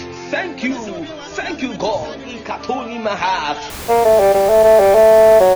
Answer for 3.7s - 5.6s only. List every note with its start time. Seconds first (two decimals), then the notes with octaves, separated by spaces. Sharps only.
3.89 A#3
4.05 A3
4.19 G3
4.35 G3
4.49 A3
4.64 A3
4.80 G3
4.95 A3
5.40 F#3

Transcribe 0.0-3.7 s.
Thank you. Thank you, God. Ikatoni maha.